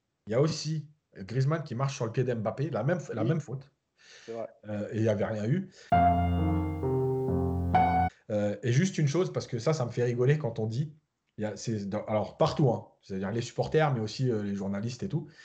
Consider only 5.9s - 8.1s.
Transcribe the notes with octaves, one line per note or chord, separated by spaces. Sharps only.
F2 F5
D#3
C3
F2
F2 F#5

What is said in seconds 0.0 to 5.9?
il y a aussi Griezmann qui marche sur le pied d'Mbappé, la même, la même faute. Euh, et il n'y avait rien eu.